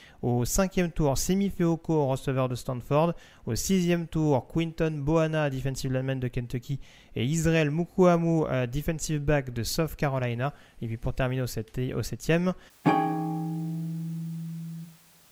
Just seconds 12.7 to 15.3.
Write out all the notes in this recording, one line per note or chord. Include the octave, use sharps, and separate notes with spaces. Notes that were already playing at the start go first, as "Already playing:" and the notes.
E3 C#4 D#4 G#4 G5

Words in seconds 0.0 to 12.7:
Au cinquième tour, Semi Feoko, receveur de Stanford. Au sixième tour, Quinton Boana, defensive lineman de Kentucky. Et Israel Mukuamu, defensive back de South Carolina. Et puis pour terminer au, septième,